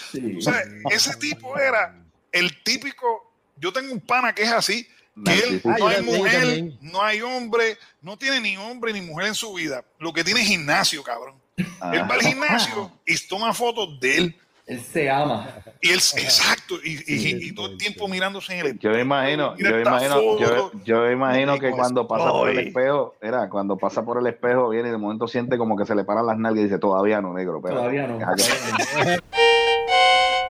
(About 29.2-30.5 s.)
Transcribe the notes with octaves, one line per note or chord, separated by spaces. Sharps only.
A#4 G5
C5 F#5